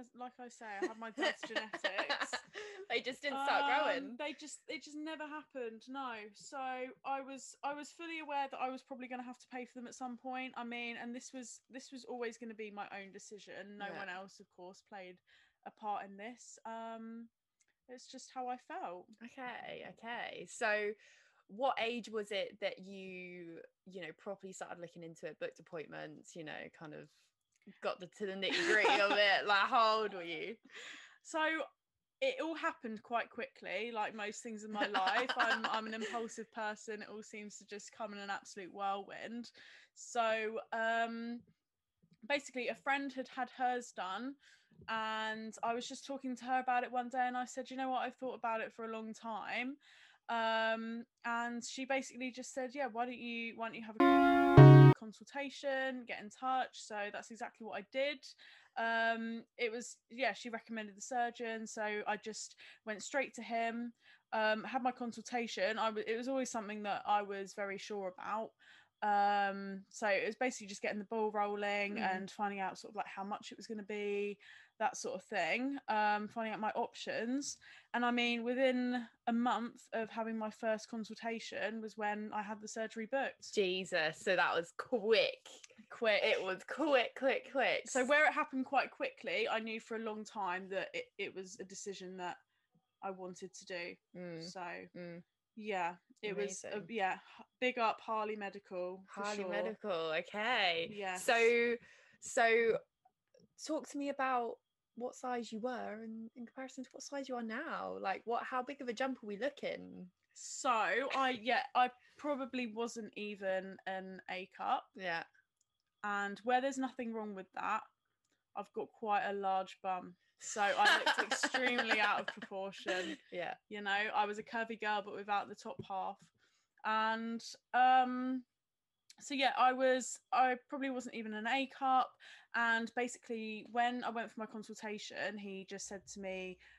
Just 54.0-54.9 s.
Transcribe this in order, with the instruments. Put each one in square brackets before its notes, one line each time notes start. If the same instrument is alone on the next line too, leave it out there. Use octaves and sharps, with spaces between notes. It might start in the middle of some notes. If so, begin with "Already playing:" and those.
Already playing: [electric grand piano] C#4 F4
[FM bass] C#3 [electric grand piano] D#4 F#4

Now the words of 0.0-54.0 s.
As like I say, I have my dad's genetics. they just didn't start Um, growing. They just it just never happened. No. So I was I was fully aware that I was probably going to have to pay for them at some point. I mean, and this was this was always going to be my own decision. No Yeah. one else, of course, played a part in this. Um, it's just how I felt. Okay, okay. So what age was it that you, you know, properly started looking into it, booked appointments, you know, kind of got the to the nitty gritty of it? Like how old were you? So it all happened quite quickly, like most things in my life. I'm I'm an impulsive person. It all seems to just come in an absolute whirlwind. So um basically a friend had had hers done and I was just talking to her about it one day and I said, you know what, I've thought about it for a long time. Um and she basically just said, Yeah, why don't you why don't you have a